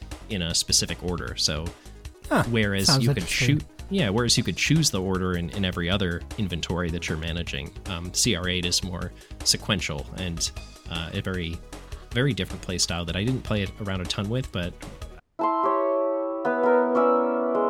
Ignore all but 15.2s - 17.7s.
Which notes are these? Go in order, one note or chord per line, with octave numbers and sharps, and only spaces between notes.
E4 A5 C6
G4 C#5
B3 E4 B4
B3 A#4
C#4 D5 E5 E6
G#3